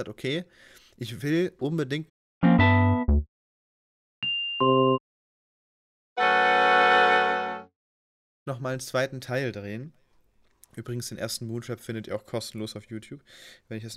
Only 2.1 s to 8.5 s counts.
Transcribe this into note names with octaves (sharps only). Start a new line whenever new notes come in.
F3 A#3 C4 C#4
G2 B3 E5 A5
D2
F7
C3 C6
F#2 A3 C#4 A4 B4 F#5